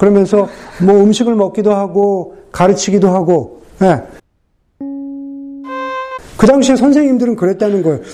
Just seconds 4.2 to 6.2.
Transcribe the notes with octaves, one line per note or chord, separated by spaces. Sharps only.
C#4
C5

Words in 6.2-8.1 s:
그 당시에 선생님들은 그랬다는 거예요.